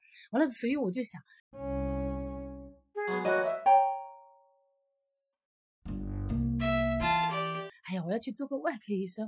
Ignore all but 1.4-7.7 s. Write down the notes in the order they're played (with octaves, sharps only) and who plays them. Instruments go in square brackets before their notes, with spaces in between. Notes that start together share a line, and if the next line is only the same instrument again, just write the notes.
[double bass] C2 C#4
[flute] G#4
[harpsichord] F#3 G#3 B3
[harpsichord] A2 E3 A#3 [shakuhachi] F#4 [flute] C#5 [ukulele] D#5
[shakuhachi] E5
[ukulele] C#5 G5 A#5
[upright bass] G1 G2
C2 A#3
[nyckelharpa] E5
[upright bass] E3 [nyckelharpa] F4 A5
[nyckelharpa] G4 D5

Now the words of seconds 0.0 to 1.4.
完了，所以我就想，